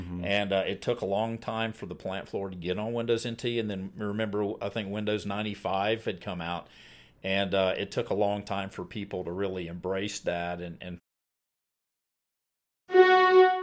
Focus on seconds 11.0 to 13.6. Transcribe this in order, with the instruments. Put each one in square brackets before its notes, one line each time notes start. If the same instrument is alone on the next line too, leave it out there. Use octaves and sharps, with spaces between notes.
[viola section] F#4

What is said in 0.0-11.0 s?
and uh, it took a long time for the plant floor to get on Windows NT, and then remember, I think Windows 95 had come out, and uh, it took a long time for people to really embrace that and, and